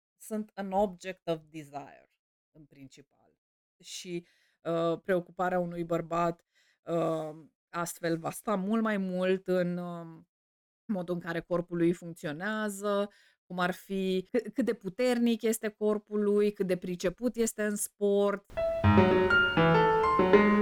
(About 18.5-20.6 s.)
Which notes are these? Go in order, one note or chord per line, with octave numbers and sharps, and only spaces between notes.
E5
G#2
F#3
F#3
F6
E3
A4
C6
F#3
G#3